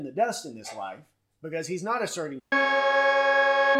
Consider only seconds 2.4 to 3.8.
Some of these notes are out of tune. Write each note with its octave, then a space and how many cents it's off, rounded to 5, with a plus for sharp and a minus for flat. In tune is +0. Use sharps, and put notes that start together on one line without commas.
C#4 -30 C#5 +0 G#5 +0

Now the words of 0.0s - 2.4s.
the dust in this life because he's not asserting